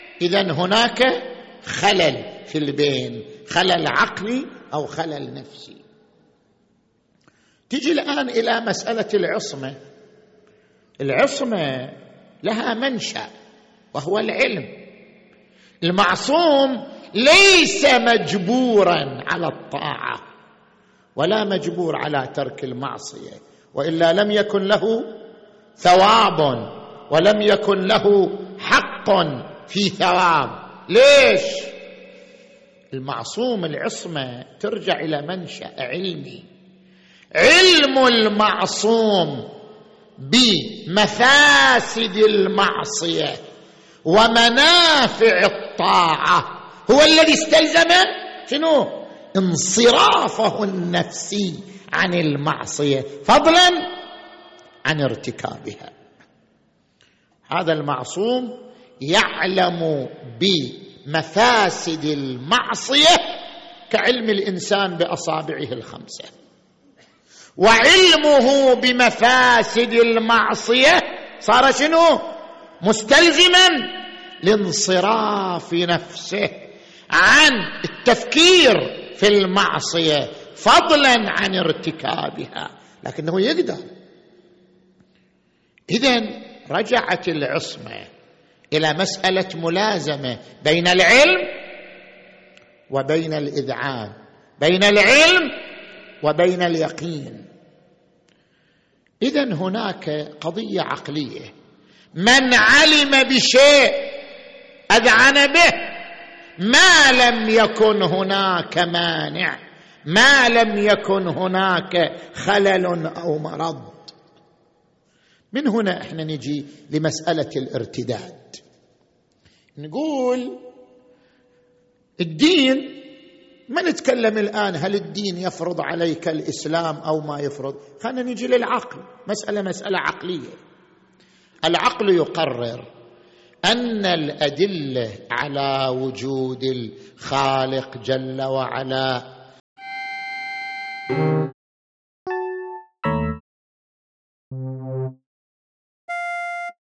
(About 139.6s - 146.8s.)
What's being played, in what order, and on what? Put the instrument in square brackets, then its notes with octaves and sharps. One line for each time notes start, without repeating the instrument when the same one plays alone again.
[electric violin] G5 C7
[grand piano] C3 C#4 [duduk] D#3
[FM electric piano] F#4 A5
D#2 A3 C#5 A#5 B5 E6
[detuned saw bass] C3
[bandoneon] F5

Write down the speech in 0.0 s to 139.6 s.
اذا هناك خلل في البين خلل عقلي أو خلل نفسي. تجي الآن إلى مسألة العصمة. العصمة لها منشأ وهو العلم. المعصوم ليس مجبورا على الطاعة ولا مجبور على ترك المعصية وإلا لم يكن له ثواب ولم يكن له حق. في ثواب. ليش؟ المعصوم العصمة ترجع إلى منشأ علمي. علم المعصوم بمفاسد المعصية ومنافع الطاعة هو الذي استلزم شنو؟ انصرافه النفسي عن المعصية فضلا عن ارتكابها. هذا المعصوم يعلم بمفاسد المعصية كعلم الإنسان بأصابعه الخمسة. وعلمه بمفاسد المعصية صار شنو؟ مستلزما لانصراف نفسه عن التفكير في المعصية فضلا عن ارتكابها. لكنه يقدر. اذا رجعت العصمة إلى مسألة ملازمة بين العلم وبين الإذعان بين العلم وبين اليقين. اذا هناك قضية عقلية. من علم بشيء أذعن به ما لم يكن هناك مانع ما لم يكن هناك خلل أو مرض. من هنا إحنا نجي لمسألة الارتداد. نقول الدين ما نتكلم الآن هل الدين يفرض عليك الإسلام أو ما يفرض؟ خلينا نجي للعقل مسألة مسألة عقلية. العقل يقرر أن الأدلة على وجود الخالق جل وعلا